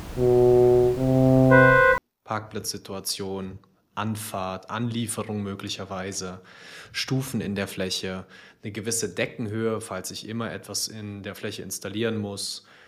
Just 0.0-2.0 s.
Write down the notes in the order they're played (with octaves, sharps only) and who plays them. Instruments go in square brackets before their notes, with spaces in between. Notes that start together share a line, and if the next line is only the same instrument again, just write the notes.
[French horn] B2
C3
[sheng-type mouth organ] B4 C5